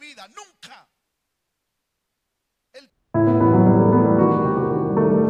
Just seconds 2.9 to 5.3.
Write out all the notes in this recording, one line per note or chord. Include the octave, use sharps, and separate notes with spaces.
A2 E4
B3
A1 B3
F#3
A1 G3
A3
E3 B3
G3
D#3 F#4
G4
C3 G4
F#4
D#3 F#4
G3
D#3 A3
G3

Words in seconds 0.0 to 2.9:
vida, nunca. El